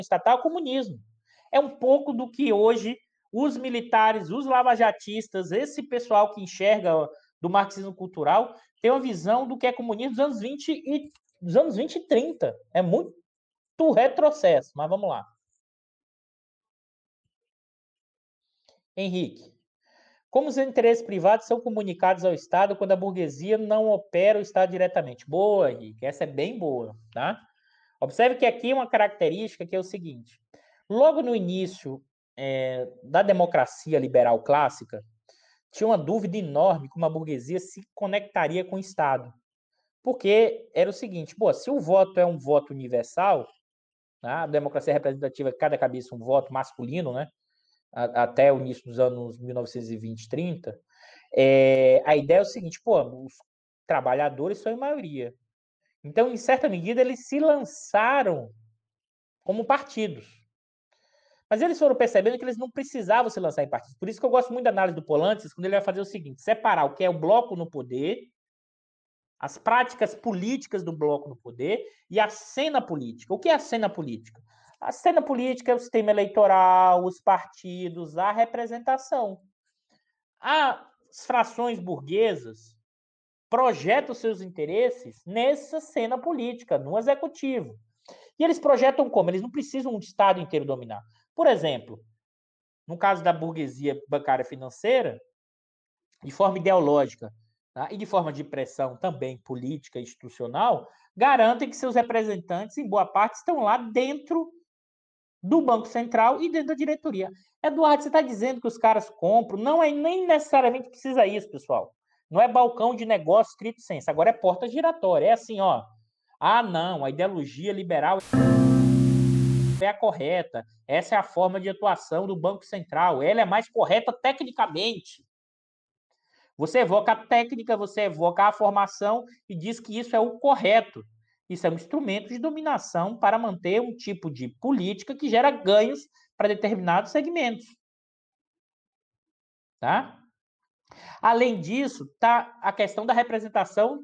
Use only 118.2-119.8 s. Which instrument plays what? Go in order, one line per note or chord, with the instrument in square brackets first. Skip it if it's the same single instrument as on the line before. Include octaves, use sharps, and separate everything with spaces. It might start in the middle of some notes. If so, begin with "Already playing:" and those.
[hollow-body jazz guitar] C2 A#2 C4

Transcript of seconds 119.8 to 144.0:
é a correta. Essa é a forma de atuação do Banco Central. Ela é mais correta tecnicamente. Você evoca a técnica, você evoca a formação e diz que isso é o correto. Isso é um instrumento de dominação para manter um tipo de política que gera ganhos para determinados segmentos. Tá? Além disso, tá a questão da representação